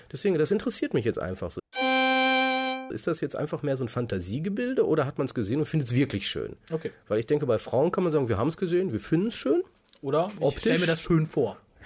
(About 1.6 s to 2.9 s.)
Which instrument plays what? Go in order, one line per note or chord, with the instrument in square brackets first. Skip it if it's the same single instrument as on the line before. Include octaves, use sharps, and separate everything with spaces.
[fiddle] C4 G5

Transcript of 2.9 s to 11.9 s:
Ist das jetzt einfach mehr so ein Fantasiegebilde oder hat man es gesehen und findet es wirklich schön? Okay. Weil ich denke, bei Frauen kann man sagen, wir haben es gesehen, wir finden es schön. Oder? Ich Optisch? stell mir das schön vor.